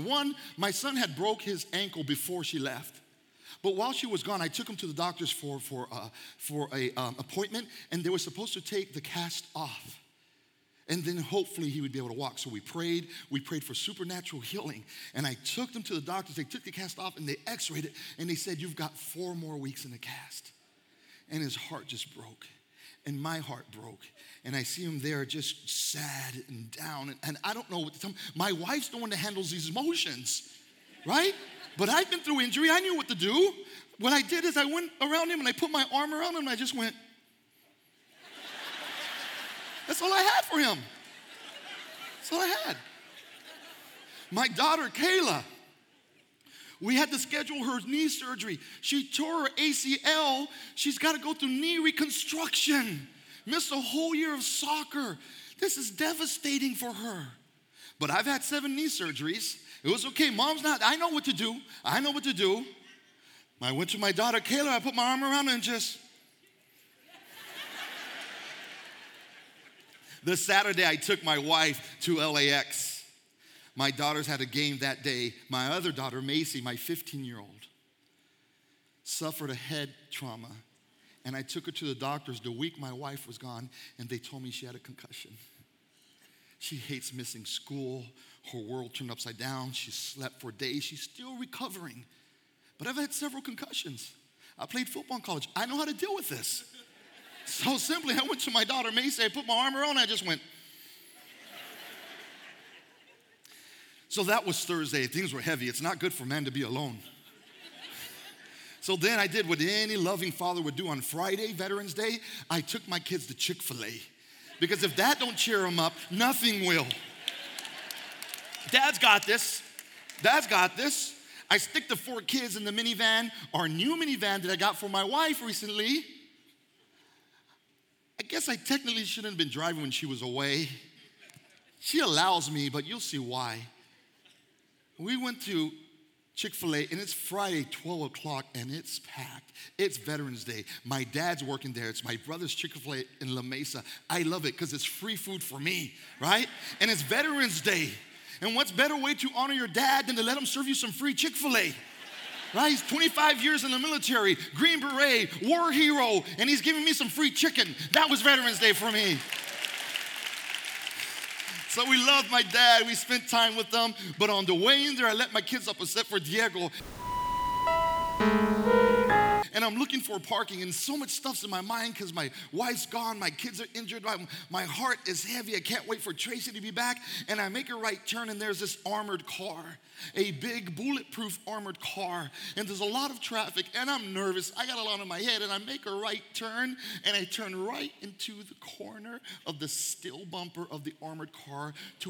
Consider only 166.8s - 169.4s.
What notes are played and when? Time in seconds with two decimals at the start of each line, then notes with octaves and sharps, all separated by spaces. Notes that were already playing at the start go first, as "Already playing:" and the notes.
167.02 B5
167.67 E5
168.20 G#3 A3
168.66 A#4 B4
169.09 A#1 G#4 G#6 A6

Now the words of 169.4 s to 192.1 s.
And I'm looking for parking. And so much stuff's in my mind because my wife's gone. My kids are injured. My, my heart is heavy. I can't wait for Tracy to be back. And I make a right turn, and there's this armored car, a big bulletproof armored car. And there's a lot of traffic. And I'm nervous. I got a lot in my head. And I make a right turn. And I turn right into the corner of the still bumper of the armored car, to